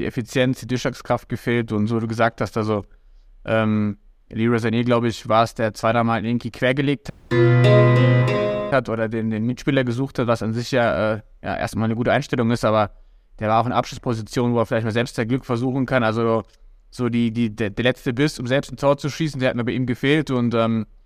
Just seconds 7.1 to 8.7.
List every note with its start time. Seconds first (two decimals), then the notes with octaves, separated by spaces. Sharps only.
7.31 B2 F4
7.64 G#3
7.96 C4
8.28 G#3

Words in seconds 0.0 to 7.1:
Effizienz, die Durchschlagskraft gefehlt und so wie du gesagt hast, also ähm, Leroy Sané, glaube ich, war es, der zweimal irgendwie quergelegt